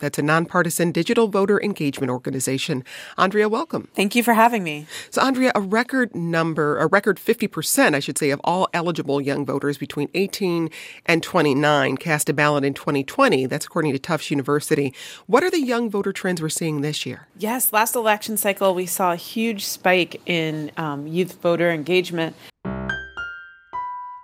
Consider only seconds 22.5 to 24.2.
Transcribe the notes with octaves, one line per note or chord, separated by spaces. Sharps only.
C2
G6
F6
B5